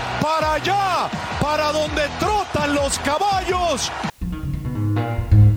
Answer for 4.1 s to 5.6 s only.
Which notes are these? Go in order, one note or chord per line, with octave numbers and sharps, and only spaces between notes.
F3
D#3
C#3
D#3
B2
G#2
A#2
A#2
G#2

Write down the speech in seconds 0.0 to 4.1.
para allá, para donde trotan los caballos.